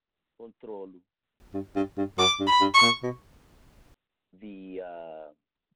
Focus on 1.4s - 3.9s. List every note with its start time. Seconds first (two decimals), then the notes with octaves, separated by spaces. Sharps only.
1.54 G2
1.76 G2
1.97 G2
2.18 F#2 D6
2.40 G2
2.47 B5
2.61 G2
2.74 C#6
2.82 A#2
3.03 B2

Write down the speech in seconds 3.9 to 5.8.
de, uh,